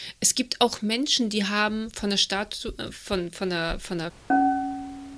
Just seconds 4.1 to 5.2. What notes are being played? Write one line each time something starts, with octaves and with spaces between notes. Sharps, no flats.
C#4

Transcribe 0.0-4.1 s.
Es gibt auch Menschen, die haben von der Statu äh, von, von, der, von der